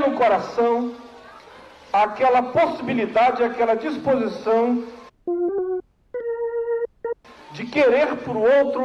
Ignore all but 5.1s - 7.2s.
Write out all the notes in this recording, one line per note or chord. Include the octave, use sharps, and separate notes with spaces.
F4
G4
F#4
B4
A#4
A#4